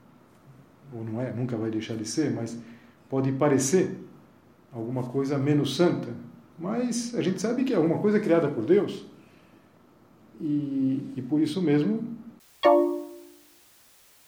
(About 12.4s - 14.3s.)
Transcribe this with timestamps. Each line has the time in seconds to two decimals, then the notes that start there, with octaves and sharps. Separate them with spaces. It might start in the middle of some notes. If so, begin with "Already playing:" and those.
12.63 D4 F4 D5 A#5 C#6